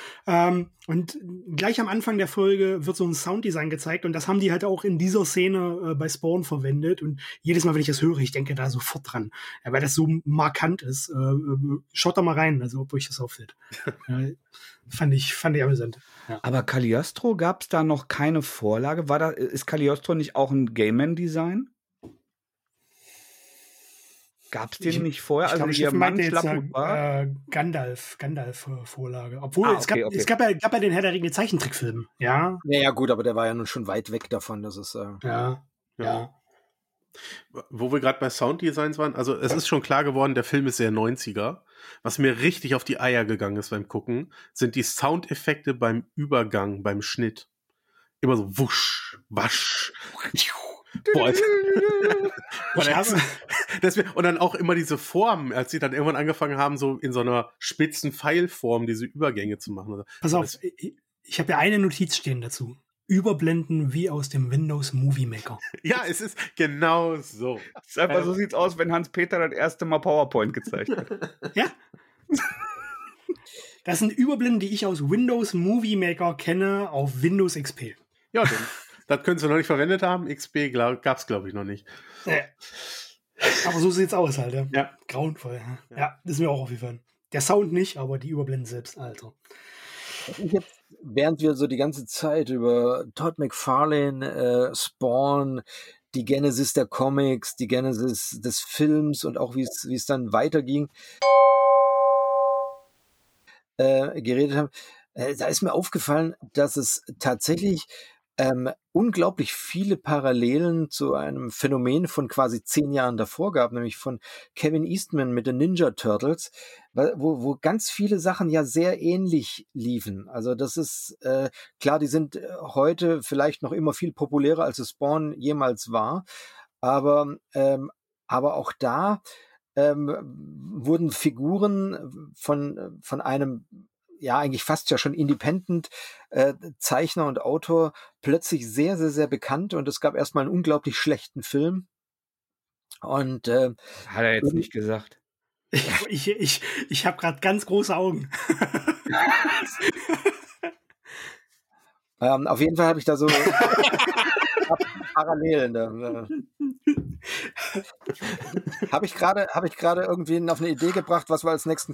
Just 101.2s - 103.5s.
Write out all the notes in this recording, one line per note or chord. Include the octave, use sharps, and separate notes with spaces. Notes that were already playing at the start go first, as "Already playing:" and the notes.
C#5 G5 C6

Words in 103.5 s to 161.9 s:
äh, geredet haben, äh, da ist mir aufgefallen, dass es tatsächlich ähm, unglaublich viele Parallelen zu einem Phänomen von quasi zehn Jahren davor gab, nämlich von Kevin Eastman mit den Ninja Turtles, wo, wo ganz viele Sachen ja sehr ähnlich liefen. Also das ist äh, klar, die sind äh, heute vielleicht noch immer viel populärer, als es Spawn jemals war, aber ähm, aber auch da ähm, wurden Figuren von von einem ja eigentlich fast ja schon Independent äh, Zeichner und Autor plötzlich sehr, sehr, sehr bekannt und es gab erstmal einen unglaublich schlechten Film. Und äh, hat er jetzt nicht gesagt. Ich, ich, ich habe gerade ganz große Augen. ähm, auf jeden Fall habe ich da so Parallelen. Da, habe ich gerade habe ich gerade irgendwie auf eine Idee gebracht, was wir als nächsten